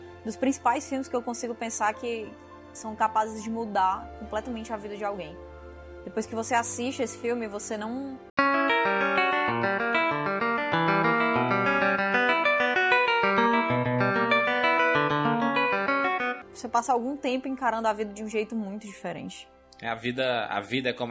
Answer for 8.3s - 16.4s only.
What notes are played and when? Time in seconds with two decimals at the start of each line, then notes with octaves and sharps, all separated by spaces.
8.39 C#4
8.54 E4
8.70 A#4
8.85 G3
9.01 C#4
9.18 F#4
9.33 D4
9.48 A#2
9.63 G3
9.80 A#3
9.95 E4
10.11 D3
10.26 G3
10.41 A#3
10.58 D4
10.73 E3
10.88 G3
11.04 A#3
11.20 E4
11.36 B2
11.51 G3
11.66 C#4
11.82 G3
11.99 G3
12.14 B3
12.29 E4
12.45 D5
12.60 B3
12.76 F#4
12.92 B4
13.08 A#4
13.23 G3
13.38 A#3
13.53 E4
13.70 B2
13.86 B2
14.01 G3
14.16 A#3
14.31 D5
14.47 B3
14.64 E4
14.79 B4
14.95 D3
15.11 D3
15.25 A#3
15.42 C#4
15.56 B4
15.73 G3
15.88 C#4
16.04 F#4
16.20 B3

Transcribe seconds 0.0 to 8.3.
dos principais filmes que eu consigo pensar que são capazes de mudar completamente a vida de alguém. Depois que você assiste esse filme, você não.